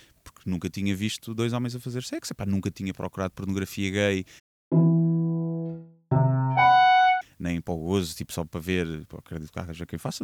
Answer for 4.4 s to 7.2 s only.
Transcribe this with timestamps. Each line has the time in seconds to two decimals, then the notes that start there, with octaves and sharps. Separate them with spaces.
4.72 E3 B3
6.11 C3
6.57 F#5 G5 B5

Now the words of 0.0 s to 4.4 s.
Porque nunca tinha visto dois homens a fazer sexo. Epá, nunca tinha procurado pornografia gay,